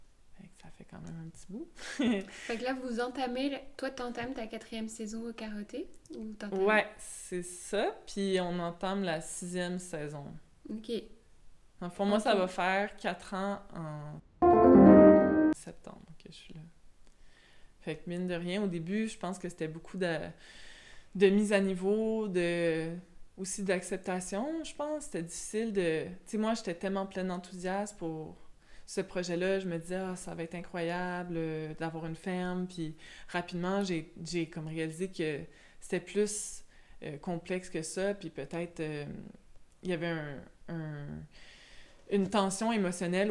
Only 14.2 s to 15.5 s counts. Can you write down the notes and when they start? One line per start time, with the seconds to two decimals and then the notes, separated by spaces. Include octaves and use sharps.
14.42 F4
14.53 A3
14.64 C4
14.75 G3
14.86 D#4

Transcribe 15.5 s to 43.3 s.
septembre que je suis là. Fait que mine de rien, au début, je pense que c'était beaucoup de... de mise à niveau, de aussi d'acceptation, je pense. C'était difficile de... Tu sais, moi, j'étais tellement pleine d'enthousiasme pour ce projet-là. Je me disais, ah, ça va être incroyable euh, d'avoir une ferme. Puis rapidement, j'ai comme réalisé que c'était plus euh, complexe que ça. Puis peut-être, euh, il y avait un, une tension émotionnelle